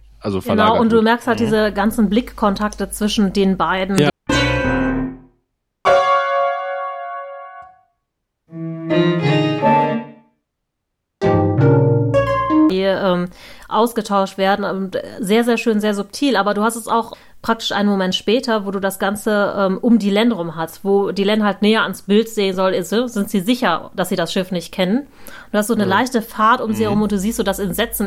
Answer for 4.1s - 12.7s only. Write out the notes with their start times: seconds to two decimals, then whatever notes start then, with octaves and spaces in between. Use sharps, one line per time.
4.29 B1 C#4 D4 B4 C5
4.64 D#1 C4
5.85 C#5 F5 F#5 C#6 D6
8.52 E3
8.90 F3 D#4 F4
9.22 A#2 D3 D#4 G#4
9.62 D3 A#3 B3 C#5 D#5 A5
11.22 A2 E3 F3 G#3 D#4 G4
11.34 G2
11.58 A#2 C#3 C#4 D4 A#4
12.12 A#1 C#5 C#6
12.27 C#5 C6
12.50 D#4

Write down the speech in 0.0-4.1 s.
also Genau, und du merkst halt diese ganzen Blickkontakte zwischen den beiden, Ja.